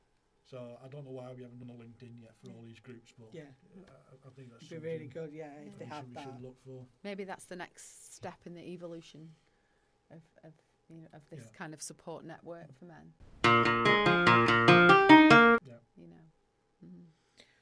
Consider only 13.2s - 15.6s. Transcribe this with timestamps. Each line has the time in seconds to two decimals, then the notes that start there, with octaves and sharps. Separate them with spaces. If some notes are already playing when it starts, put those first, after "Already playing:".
13.44 A#2
13.65 A#2
13.85 G#3
14.06 F3
14.27 A#2
14.48 A#2
14.68 F3
14.89 G4
15.09 D#4
15.30 A#3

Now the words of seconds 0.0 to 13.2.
So I don't know why we haven't done a LinkedIn yet for all these groups, but yeah, I, I think that's it'd be really good. Yeah, if they we had should, we that. should look for. Maybe that's the next step in the evolution of, of you know of this Yeah. kind of support network for men.